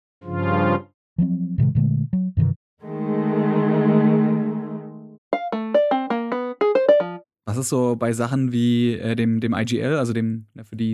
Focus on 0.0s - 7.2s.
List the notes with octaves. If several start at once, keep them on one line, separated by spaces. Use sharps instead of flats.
G2 C#3 F3 F4
F3 F#3 A#3 C4
A2 C3 D#3 G#3
A#2 D3 G#3 A3
F#3
G2 C3 D#3 E3
D#3 G#3 A3
F5
A3
D5
C4
A#3
B3
G#4
C5
D5
F3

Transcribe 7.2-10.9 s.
Was ist so bei Sachen wie äh, dem, dem IGL, also dem, ja, für die